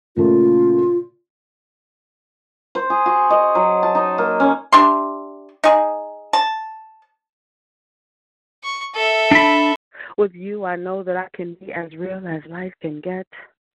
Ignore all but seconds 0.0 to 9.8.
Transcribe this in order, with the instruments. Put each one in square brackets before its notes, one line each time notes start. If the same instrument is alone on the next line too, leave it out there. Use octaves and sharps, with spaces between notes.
[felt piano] A#2 C#3 A3 [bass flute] F4
[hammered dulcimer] C5
G#4
F#4
D#5
F#3
A5
D#4
A#3
C#4
[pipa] D4 G4 E5 C6
D#4 G#4
A5
[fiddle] C#6
A4 E5
[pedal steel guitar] D4 B5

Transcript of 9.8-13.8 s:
With you, I know that I can be as real as life can get.